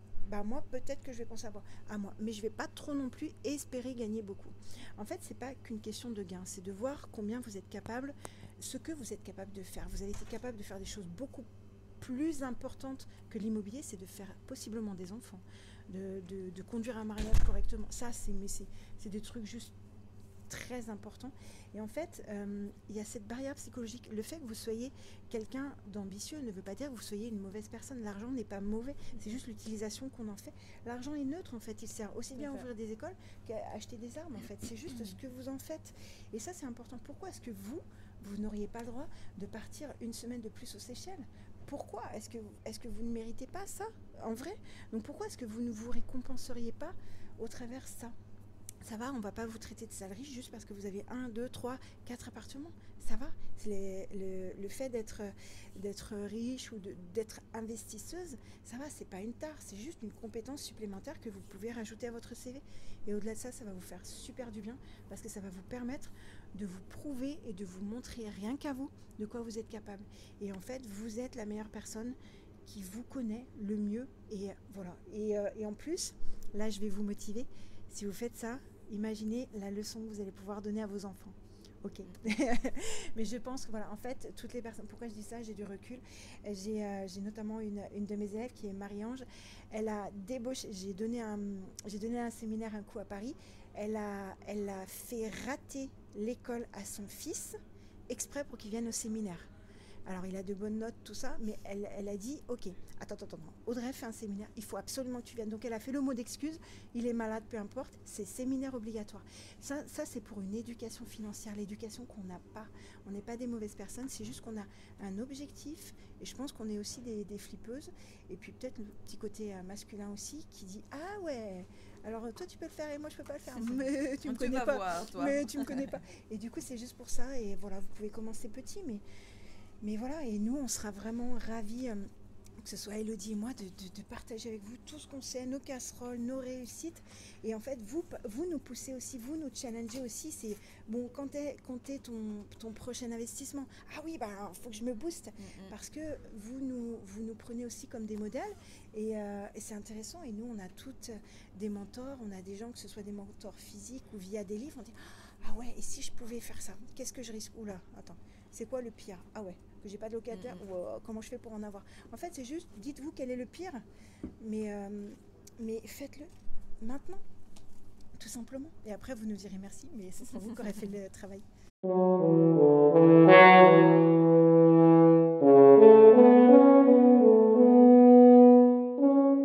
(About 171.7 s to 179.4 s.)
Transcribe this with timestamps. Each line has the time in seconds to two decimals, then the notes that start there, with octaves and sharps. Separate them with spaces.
171.84 F#3
172.20 E3
172.55 D3
172.91 E3
173.27 F#3
173.63 E3
175.41 C#3
175.77 A3
176.13 B3
176.49 C#4
176.84 B3
177.20 A3
177.56 B3
178.98 C#4